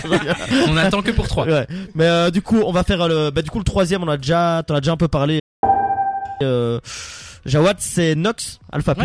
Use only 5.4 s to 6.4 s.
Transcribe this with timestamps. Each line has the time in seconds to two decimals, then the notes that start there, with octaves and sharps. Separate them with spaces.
5.63 G5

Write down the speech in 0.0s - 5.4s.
On attend que pour 3. Ouais. Mais euh, du coup, on va faire le, bah du coup le troisième, on a déjà, t'en as déjà un peu parlé.